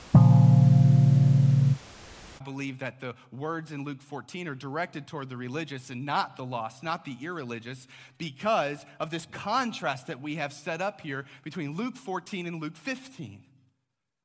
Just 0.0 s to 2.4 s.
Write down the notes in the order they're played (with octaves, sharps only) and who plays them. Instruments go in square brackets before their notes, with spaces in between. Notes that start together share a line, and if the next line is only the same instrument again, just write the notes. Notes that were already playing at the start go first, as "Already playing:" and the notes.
[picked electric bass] A#2 C#3 F3